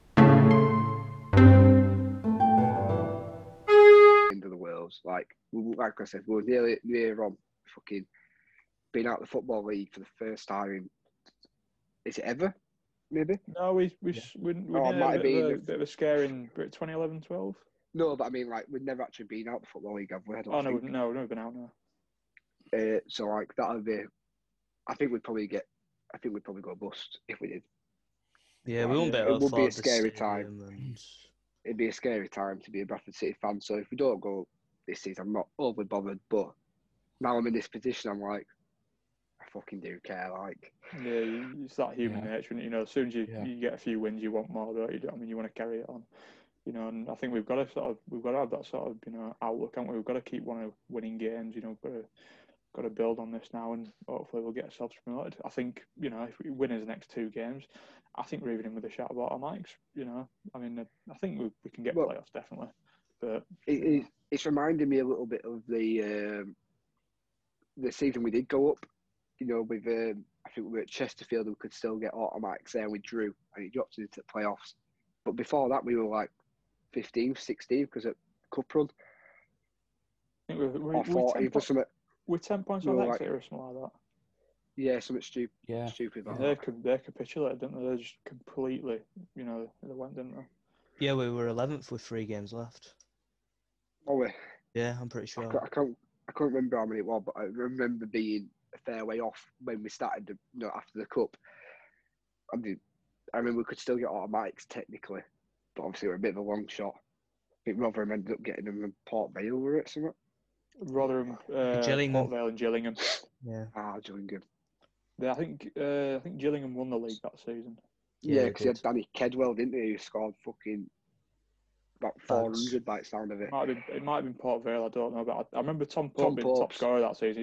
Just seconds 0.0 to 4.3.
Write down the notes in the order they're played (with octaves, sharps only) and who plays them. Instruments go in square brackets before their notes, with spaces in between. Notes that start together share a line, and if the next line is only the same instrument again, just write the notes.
[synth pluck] A2 C#3 A3
C6
G2 C4
[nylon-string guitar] A3
G5
B2
G2
E3
[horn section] G#4